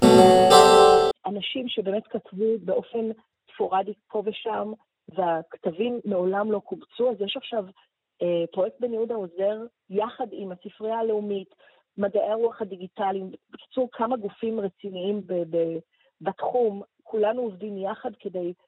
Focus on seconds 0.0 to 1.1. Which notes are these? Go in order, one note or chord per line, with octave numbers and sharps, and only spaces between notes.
B2 F#3 A3
F#3
G4 A4 C5 D5 E5 F#5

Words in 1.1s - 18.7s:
אנשים שבאמת כתבו באופן ספורדי פה ושם, והכתבים מעולם לא קובצו, אז יש עכשיו אה, פרויקט בן יהודה עוזר יחד עם הספרייה הלאומית, מדעי הרוח הדיגיטליים, בקיצור כמה גופים רציניים ב- ב- בתחום, כולנו עובדים יחד כדי